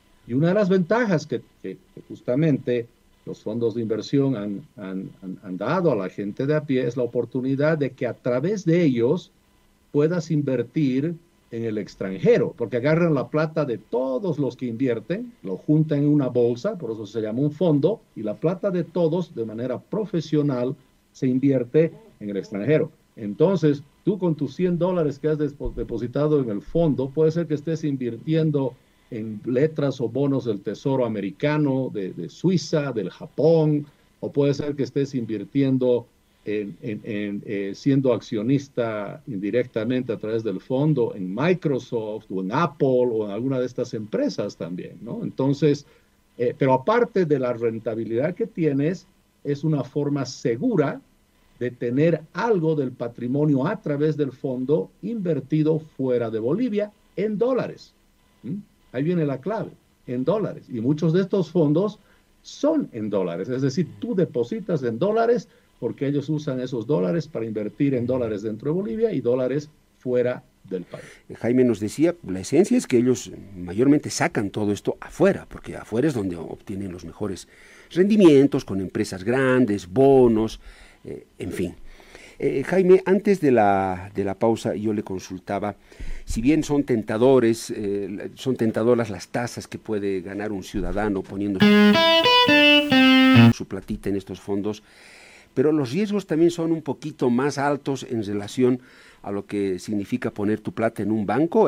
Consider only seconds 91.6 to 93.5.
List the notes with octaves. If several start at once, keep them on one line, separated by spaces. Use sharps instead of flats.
G#3
E4
B4
D4
C4
A#2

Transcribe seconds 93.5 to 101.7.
su platita en estos fondos, pero los riesgos también son un poquito más altos en relación a lo que significa poner tu plata en un banco.